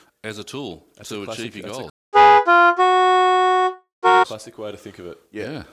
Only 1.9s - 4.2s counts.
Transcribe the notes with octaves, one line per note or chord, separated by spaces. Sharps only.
G#4 B4
F4
F#4
F#4 A#4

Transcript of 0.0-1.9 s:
as a tool That's to a classic, achieve your that's goals.